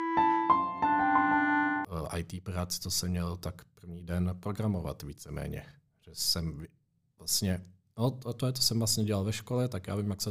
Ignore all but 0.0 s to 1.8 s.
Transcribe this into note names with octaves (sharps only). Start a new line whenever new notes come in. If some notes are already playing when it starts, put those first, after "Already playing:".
Already playing: E4
A5
C6
D4 A5
G5
C6
A5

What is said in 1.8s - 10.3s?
eh, IT práci, co jsem měl, tak první den programovat víceméně. Že jsem vlastně, no to, to je, co jsem vlastně dělal ve škole, tak já vím, jak se